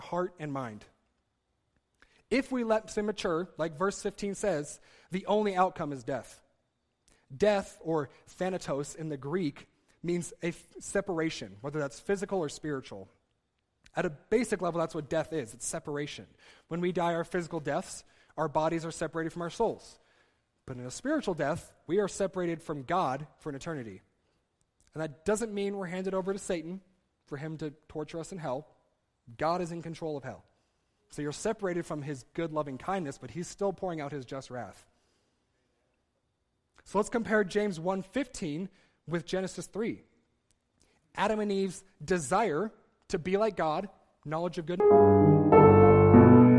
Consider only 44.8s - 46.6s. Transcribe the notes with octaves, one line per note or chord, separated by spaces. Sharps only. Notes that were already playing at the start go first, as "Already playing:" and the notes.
Already playing: G#4
G2
D#3
G1 A4
G1
B2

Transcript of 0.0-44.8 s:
heart and mind. If we let sin mature, like verse 15 says, the only outcome is death. Death, or thanatos in the Greek, means a f- separation, whether that's physical or spiritual. At a basic level, that's what death is it's separation. When we die our physical deaths, our bodies are separated from our souls. But in a spiritual death, we are separated from God for an eternity. And that doesn't mean we're handed over to Satan for him to torture us in hell. God is in control of hell. So you're separated from his good loving kindness, but he's still pouring out his just wrath. So let's compare James 1:15 with Genesis 3. Adam and Eve's desire to be like God, knowledge of good